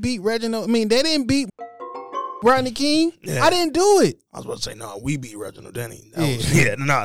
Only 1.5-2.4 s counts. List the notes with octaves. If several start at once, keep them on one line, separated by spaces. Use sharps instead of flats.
A#4 F5
F4 F#4 B4
G4 B4 G5 A#5
D#4 F#4 G#4 C#5 C6 C#6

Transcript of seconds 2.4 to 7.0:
Rodney King. Yeah. I didn't do it. I was about to say no, we beat Reginald Denny. That Yeah. was, yeah, no,